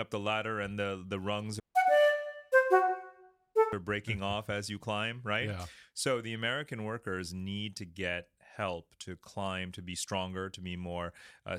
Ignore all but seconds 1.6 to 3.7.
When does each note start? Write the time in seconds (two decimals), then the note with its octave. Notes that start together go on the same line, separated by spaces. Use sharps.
1.75 F#5
1.89 D5
2.52 C5
2.70 F#4
3.56 A4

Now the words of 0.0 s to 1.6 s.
up the ladder and the, the rungs